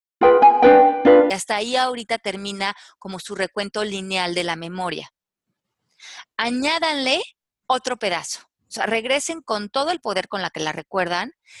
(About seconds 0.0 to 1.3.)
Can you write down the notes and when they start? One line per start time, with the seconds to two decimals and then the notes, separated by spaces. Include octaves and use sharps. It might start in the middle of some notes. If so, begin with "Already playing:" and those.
0.21 F4 G#4 B4 G5
0.42 G#5
0.62 D4 F4 B4 G5
1.05 D4 F4 B4